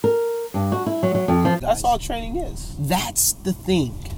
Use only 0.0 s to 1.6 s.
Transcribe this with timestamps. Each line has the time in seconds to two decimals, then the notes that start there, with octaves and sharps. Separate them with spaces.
0.04 A#4
0.54 G2
0.72 F#4
0.86 E4
1.03 F#3
1.15 F#3
1.28 F2
1.45 F3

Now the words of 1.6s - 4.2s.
guys. That's all training is. That's the thing.